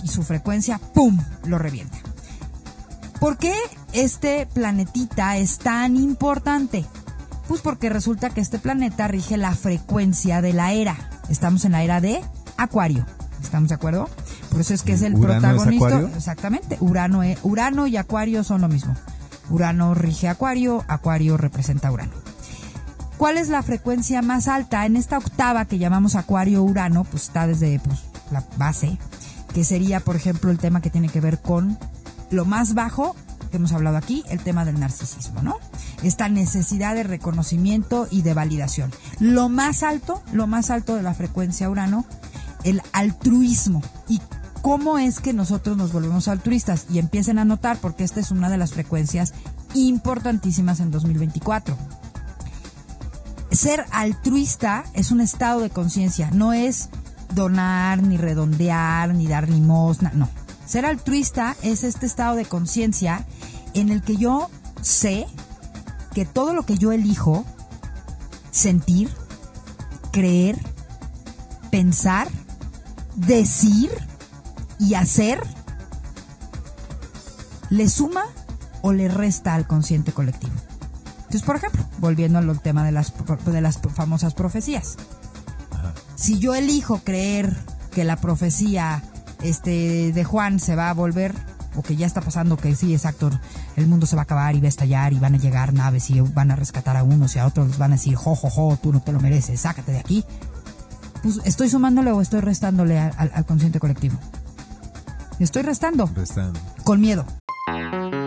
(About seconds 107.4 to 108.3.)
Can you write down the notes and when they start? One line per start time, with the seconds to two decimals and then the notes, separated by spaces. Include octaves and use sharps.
107.49 C6
107.67 E2
107.93 F#3
108.12 C#3